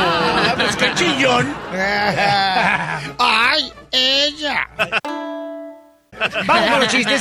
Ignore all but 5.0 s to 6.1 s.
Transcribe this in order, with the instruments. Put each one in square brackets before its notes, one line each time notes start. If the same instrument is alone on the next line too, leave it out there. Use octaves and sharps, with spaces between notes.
[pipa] D4 E4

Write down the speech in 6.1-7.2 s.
Vamos con los chistes.